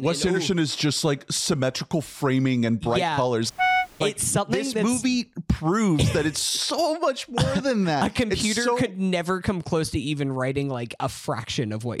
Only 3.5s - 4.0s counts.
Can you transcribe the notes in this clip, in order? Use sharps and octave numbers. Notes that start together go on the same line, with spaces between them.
F#5